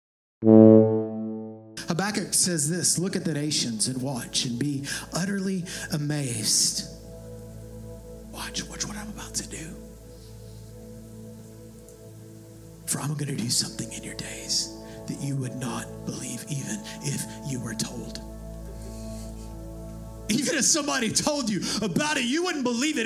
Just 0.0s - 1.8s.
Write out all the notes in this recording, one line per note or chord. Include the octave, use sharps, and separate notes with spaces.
A2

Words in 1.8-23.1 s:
Habakkuk says this Look at the nations and watch and be utterly amazed. Watch, watch what I'm about to do. For I'm going to do something in your days that you would not believe, even if you were told. Even if somebody told you about it, you wouldn't believe it.